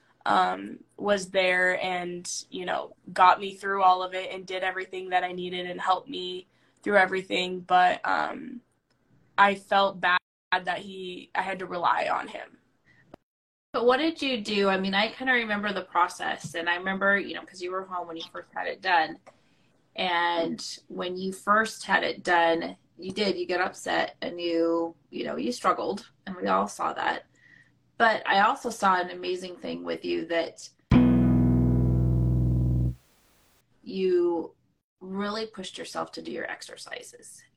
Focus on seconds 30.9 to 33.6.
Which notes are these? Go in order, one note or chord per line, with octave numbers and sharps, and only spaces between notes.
B1 E3 B3